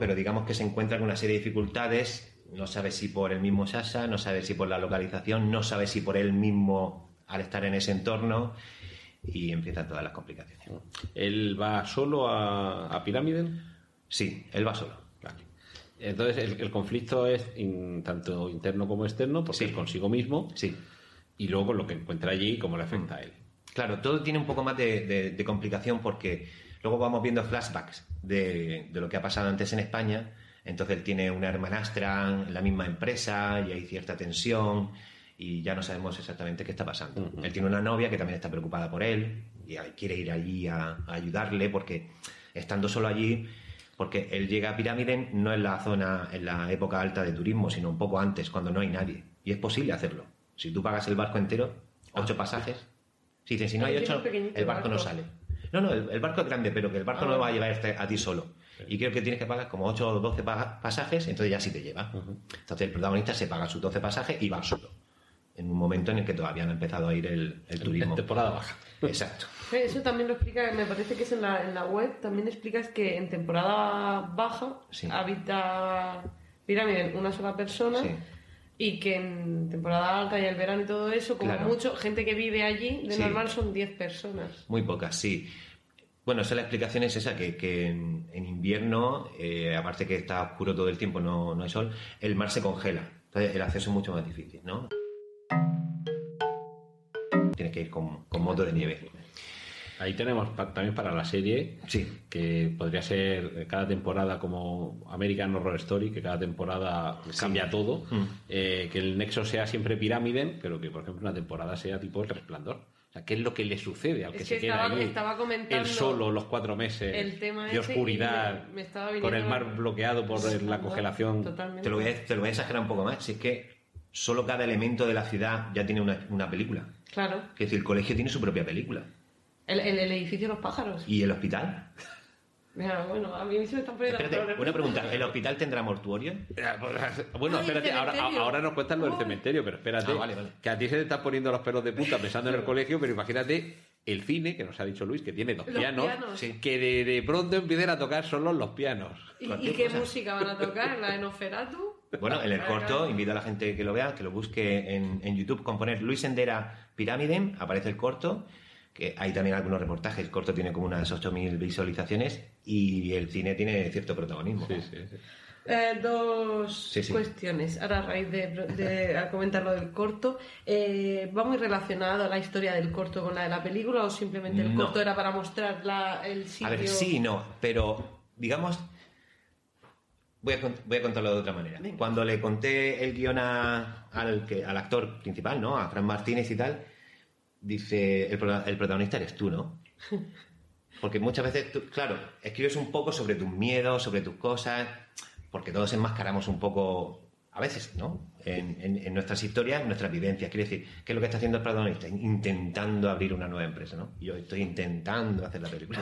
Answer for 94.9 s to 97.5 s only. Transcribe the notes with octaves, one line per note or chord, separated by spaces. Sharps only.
G#4
D3 E3 C4 F#5
A#4
A4 F#5 A5
A4
F3 F#3 C4 D4 G4 C#5